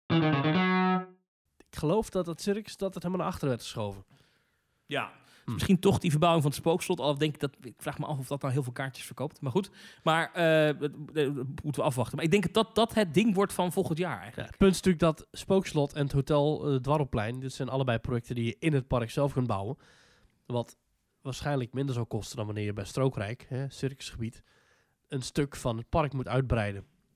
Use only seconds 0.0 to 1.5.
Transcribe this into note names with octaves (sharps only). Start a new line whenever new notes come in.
E3
D#3
C#3
D#3
F#3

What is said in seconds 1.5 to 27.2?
ik geloof dat het circus dat het helemaal naar achteren werd geschoven. Ja, Hm. misschien toch die verbouwing van het spookslot. Al denk ik dat ik vraag me af of dat nou heel veel kaartjes verkoopt. Maar goed, maar eh, dat, dat moeten we afwachten. Maar ik denk dat dat het ding wordt van volgend jaar Ja, eigenlijk. het punt is natuurlijk dat spookslot en het hotel uh, Dwarrelplein, dit zijn allebei projecten die je in het park zelf kunt bouwen. Wat waarschijnlijk minder zou kosten dan wanneer je bij Strookrijk, hè, circusgebied, een stuk van het park moet uitbreiden.